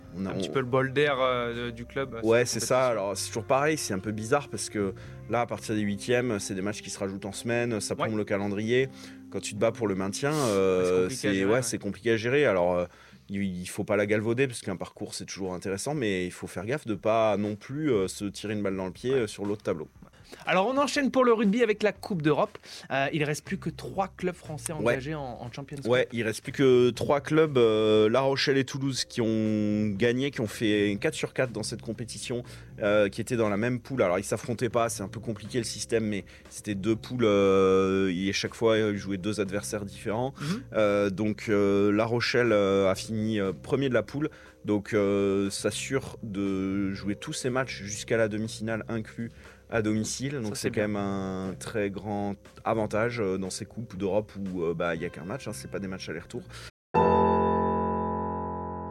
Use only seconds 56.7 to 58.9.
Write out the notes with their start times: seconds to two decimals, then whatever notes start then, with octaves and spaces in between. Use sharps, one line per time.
56.94 F1 A5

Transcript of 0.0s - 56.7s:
un petit peu le bol d'air euh, du club. Euh, ouais, c'est ça. Alors, c'est toujours pareil, c'est un peu bizarre parce que là, à partir des huitièmes, c'est des matchs qui se rajoutent en semaine, ça prend le calendrier. Quand tu te bats pour le maintien, euh, c'est ouais, compliqué à gérer. Alors, il faut pas la galvauder parce qu'un parcours c'est toujours intéressant, mais il faut faire gaffe de pas non plus se tirer une balle dans le pied sur l'autre tableau. Alors on enchaîne pour le rugby avec la Coupe d'Europe. Euh, il reste plus que trois clubs français engagés en, en, Champions League. Ouais, il reste plus que trois clubs, euh, La Rochelle et Toulouse, qui ont gagné, qui ont fait 4 sur 4 dans cette compétition, euh, qui étaient dans la même poule. Alors ils s'affrontaient pas, c'est un peu compliqué le système, mais c'était deux poules et chaque fois ils jouaient deux adversaires différents. Mhm. donc La Rochelle a fini premier de la poule, donc s'assure de jouer tous ses matchs jusqu'à la demi-finale inclus à domicile. Donc c'est quand même un très grand avantage euh, dans ces coupes d'Europe où euh, bah il y a qu'un match, hein, c'est pas des matchs aller-retour.